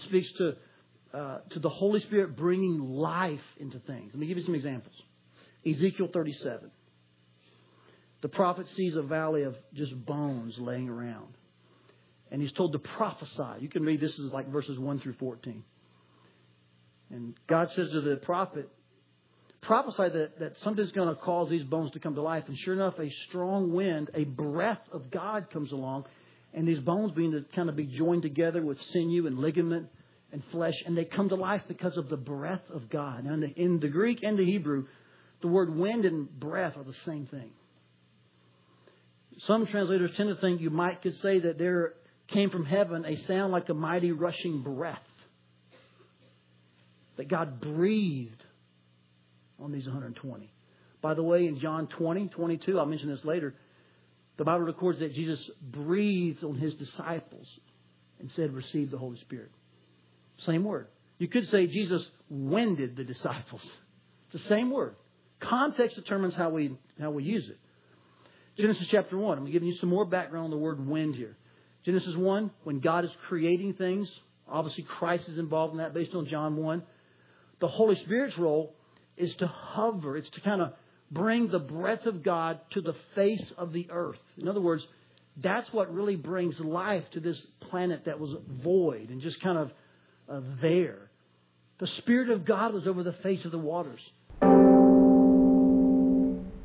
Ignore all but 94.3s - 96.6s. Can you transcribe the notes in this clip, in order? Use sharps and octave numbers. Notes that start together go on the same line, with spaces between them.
F#3 G3 C4 A4 D5